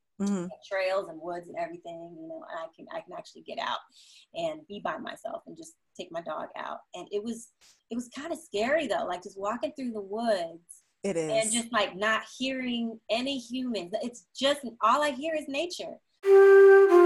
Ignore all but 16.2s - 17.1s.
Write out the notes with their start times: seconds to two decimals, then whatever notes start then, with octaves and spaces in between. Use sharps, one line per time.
16.25 G4
16.88 F4